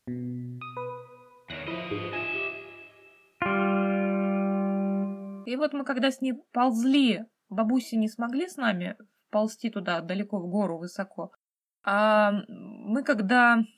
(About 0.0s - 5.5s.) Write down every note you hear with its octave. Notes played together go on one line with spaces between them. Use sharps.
B2
D#6
B4
E2 D#3 C#5 F#6 A#6
F3 E4 B4 D#5
G#2
F4 D#5 E5 G#5
G4
G3 F4